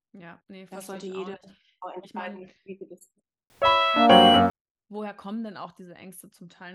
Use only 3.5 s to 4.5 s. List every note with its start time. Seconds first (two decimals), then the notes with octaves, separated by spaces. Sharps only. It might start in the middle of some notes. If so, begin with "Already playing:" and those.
3.62 C#5 E5 B5
3.96 A#3 D4
4.09 G2 F#3 C5 C#5 G5 F#7
4.34 F#2